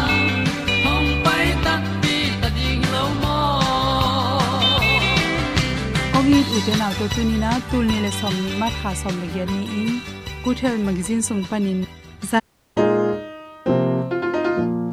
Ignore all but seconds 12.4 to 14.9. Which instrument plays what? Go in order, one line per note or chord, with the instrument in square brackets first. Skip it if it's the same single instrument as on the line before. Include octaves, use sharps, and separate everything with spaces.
[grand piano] A#2 G#3 F4 G#4 [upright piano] D#4
[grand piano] C3 F3 A#3 [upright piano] C4
[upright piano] F4
F4
D#4
F4
[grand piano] A#2 F3 A#3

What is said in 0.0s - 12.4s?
pai ta pi ta ding lo mo u te na to tu ni na ni le som ni ma kha som le ge ni in kuthel magazine sung panin